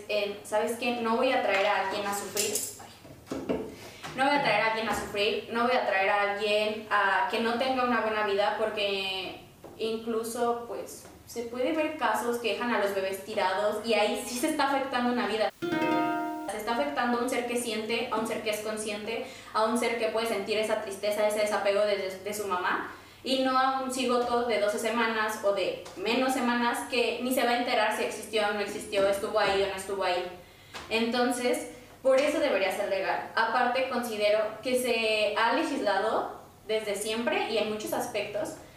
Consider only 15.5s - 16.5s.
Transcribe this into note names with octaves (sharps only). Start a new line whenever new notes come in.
F4
D#4
C5
F5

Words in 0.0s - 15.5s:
en, ¿sabes qué? No voy a traer a alguien a sufrir. No voy a traer a alguien a sufrir, no voy a traer a alguien a que no tenga una buena vida porque incluso pues se puede ver casos que dejan a los bebés tirados y ahí sí se está afectando una vida,